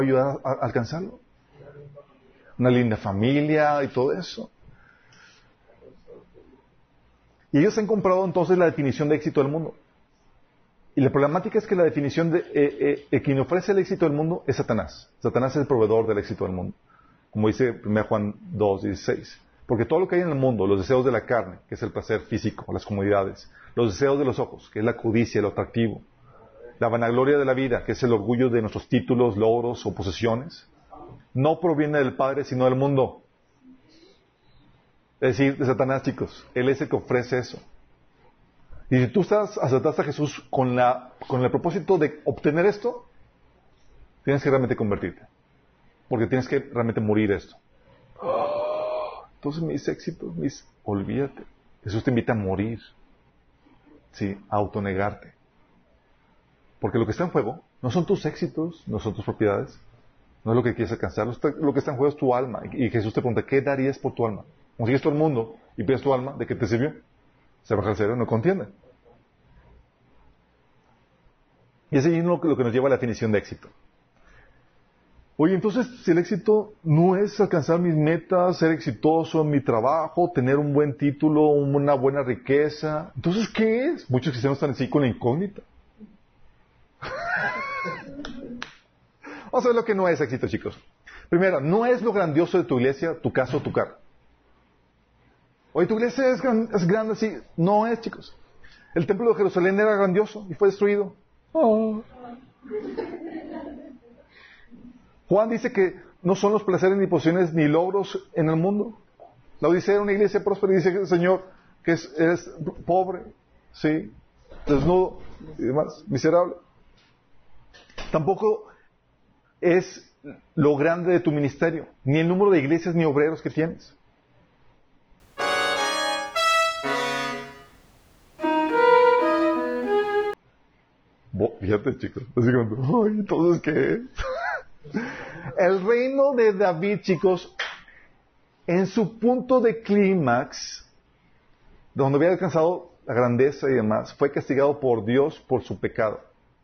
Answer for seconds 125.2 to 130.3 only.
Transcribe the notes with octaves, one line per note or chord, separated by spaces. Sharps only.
G2 A#2 C#3 G#4 C#5 F#5
G#3 C#4 D#4 D5 G#5
E5
C#3 B3
D#4
A#4 B4
E4 D#5
B3
G#4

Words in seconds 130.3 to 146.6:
fíjate, chicos, entonces qué el reino de David, chicos, en su punto de clímax, donde había alcanzado la grandeza y demás, fue castigado por Dios por su pecado.